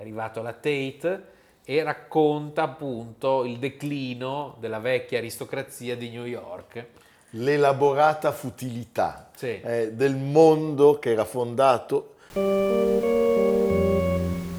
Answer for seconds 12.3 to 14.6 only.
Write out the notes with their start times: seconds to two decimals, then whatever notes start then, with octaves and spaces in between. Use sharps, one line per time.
12.36 G3 D5
12.70 A#3
13.03 A#3 C#5
13.36 G3
13.70 F2 C#5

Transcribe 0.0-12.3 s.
arrivato alla Tate, e racconta appunto il declino della vecchia aristocrazia di New York. L'elaborata futilità Sì. eh, del mondo che era fondato